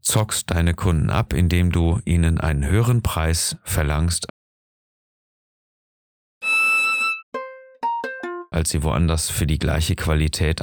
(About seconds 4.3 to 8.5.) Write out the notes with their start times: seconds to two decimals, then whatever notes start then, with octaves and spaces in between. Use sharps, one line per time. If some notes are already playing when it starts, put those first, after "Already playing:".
6.44 E6
7.34 C5
7.83 A#5
8.04 C5
8.23 F4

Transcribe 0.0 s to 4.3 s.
zockst deine Kunden ab, indem du ihnen einen höheren Preis verlangst,